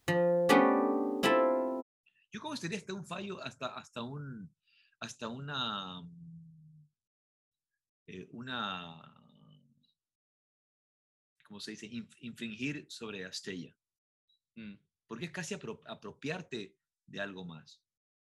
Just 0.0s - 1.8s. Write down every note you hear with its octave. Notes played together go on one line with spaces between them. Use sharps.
F3
A3 B3 C#4 D4 G4 B4
C4 E4 F4 A4 E5 A5